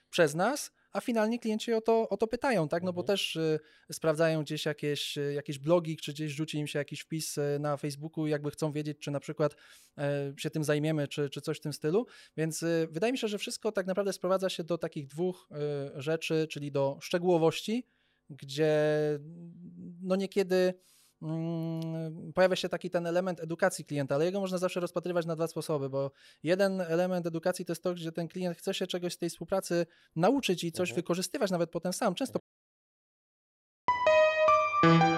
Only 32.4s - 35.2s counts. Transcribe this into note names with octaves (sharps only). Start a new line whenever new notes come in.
B5
D#5
D6
E3
G5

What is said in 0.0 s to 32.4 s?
przez nas, a finalnie klienci o to, o to pytają, tak? No bo mhm. też y, sprawdzają gdzieś jakieś, y, jakieś blogi, czy gdzieś rzuci im się jakiś wpis y, na Facebooku, jakby chcą wiedzieć, czy na przykład y, się tym zajmiemy, czy, czy coś w tym stylu. Więc y, wydaje mi się, że wszystko tak naprawdę sprowadza się do takich dwóch y, rzeczy, czyli do szczegółowości, gdzie no niekiedy pojawia się taki ten element edukacji klienta, ale jego można zawsze rozpatrywać na dwa sposoby, bo jeden element edukacji to jest to, że ten klient chce się czegoś z tej współpracy nauczyć i coś mhm. wykorzystywać nawet potem sam. Często mhm.